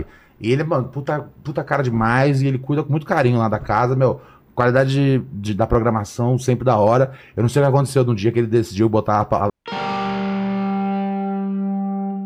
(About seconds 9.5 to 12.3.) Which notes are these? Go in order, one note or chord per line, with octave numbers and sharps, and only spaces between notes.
G3 A#4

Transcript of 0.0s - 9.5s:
Tá. E ele, mano, puta, puta cara demais. E ele cuida com muito carinho lá da casa, meu. Qualidade de- de- da programação sempre da hora. Eu não sei o que aconteceu no dia que ele decidiu botar a pa- a